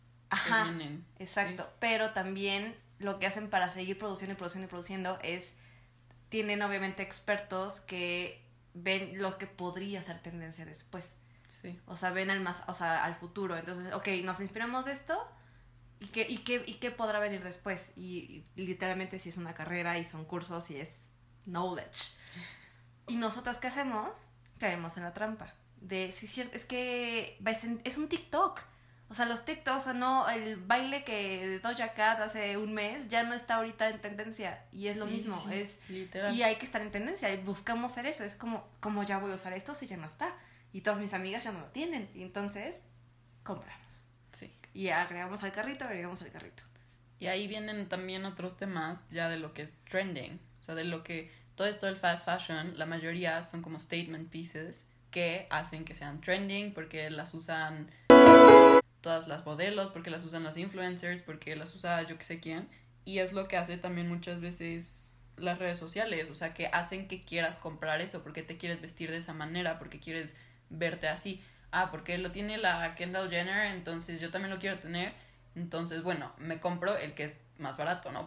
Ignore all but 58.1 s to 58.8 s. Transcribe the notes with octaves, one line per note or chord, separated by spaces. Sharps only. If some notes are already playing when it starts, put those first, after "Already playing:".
Already playing: B3 C#4 E4 B4
E4
G#4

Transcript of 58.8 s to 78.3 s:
todas las modelos, porque las usan los influencers, porque las usa yo que sé quién. Y es lo que hace también muchas veces las redes sociales, o sea, que hacen que quieras comprar eso, porque te quieres vestir de esa manera, porque quieres verte así. Ah, porque lo tiene la Kendall Jenner, entonces yo también lo quiero tener. Entonces, bueno, me compro el que es más barato, ¿no?